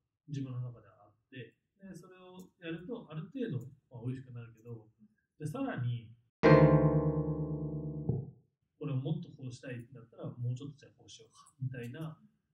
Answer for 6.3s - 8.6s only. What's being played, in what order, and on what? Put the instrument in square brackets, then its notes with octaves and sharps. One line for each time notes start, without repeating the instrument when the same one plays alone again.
[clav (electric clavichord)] D2 D#3 E3 A3 A#4 C5